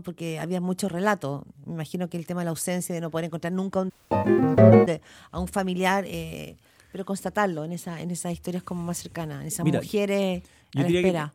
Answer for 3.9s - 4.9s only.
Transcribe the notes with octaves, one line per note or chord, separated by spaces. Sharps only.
G2 D#5 A5
G#3 F4 G4
D#3 C4
A2 F#3 G4 G#4 C5 E5
G#3 F#4 A#4 F#5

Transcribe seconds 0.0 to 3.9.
Porque había mucho relato. Me imagino que el tema de la ausencia, de no poder encontrar nunca a un,